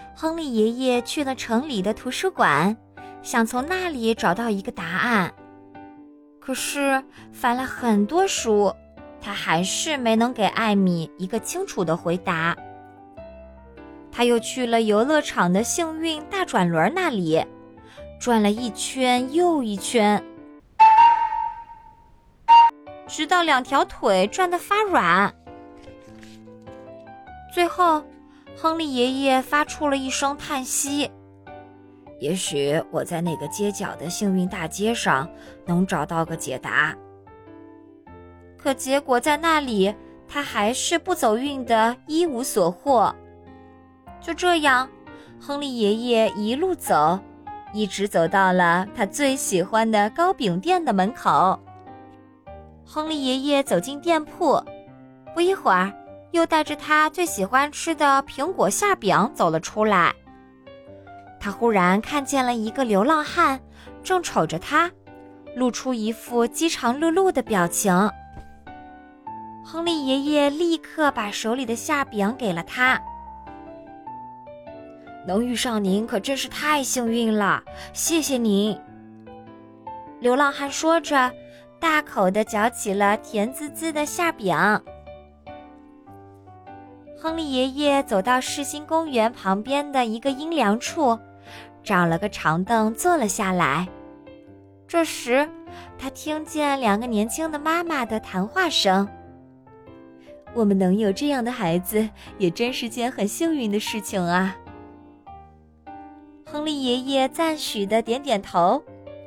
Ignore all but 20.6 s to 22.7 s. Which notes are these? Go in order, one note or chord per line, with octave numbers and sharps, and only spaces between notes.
A5
A#5
A#5